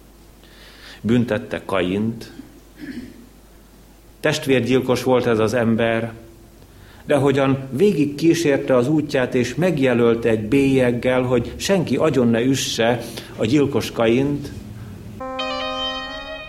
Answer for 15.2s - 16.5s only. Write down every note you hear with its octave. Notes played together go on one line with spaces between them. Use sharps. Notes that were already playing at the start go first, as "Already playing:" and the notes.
Already playing: C4
D#5
D5
D#5
C#4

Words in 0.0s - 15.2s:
Büntette Kaint, testvérgyilkos volt ez az ember, de hogyan végig kísérte az útját, és megjelölte egy bélyeggel, hogy senki agyon ne üsse a gyilkos Kaint,